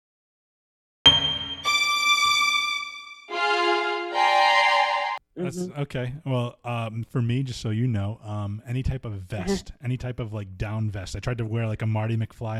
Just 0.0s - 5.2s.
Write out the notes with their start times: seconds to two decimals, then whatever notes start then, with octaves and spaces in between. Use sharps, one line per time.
1.06 G7
1.65 D6
3.32 F4 G#4 F5
4.13 D5 G5 G#5 A#5 C6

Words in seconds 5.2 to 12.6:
That's Mhm. okay. Well, um, for me, just so you know, um, any type of vest, any type of like down vest. I tried to wear like a Marty McFly.